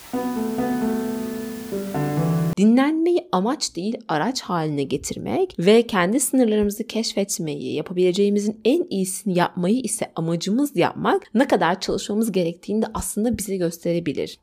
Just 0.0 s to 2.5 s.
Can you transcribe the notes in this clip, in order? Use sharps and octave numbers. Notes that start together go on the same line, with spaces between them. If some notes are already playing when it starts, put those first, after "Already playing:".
B3
A3
B3
A3
G3
D3
E3